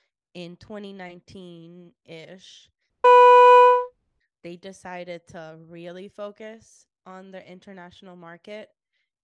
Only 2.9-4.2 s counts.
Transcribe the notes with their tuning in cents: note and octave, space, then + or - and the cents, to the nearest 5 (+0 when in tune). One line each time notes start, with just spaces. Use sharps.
B4 +0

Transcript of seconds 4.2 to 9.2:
they decided to really focus on the international market.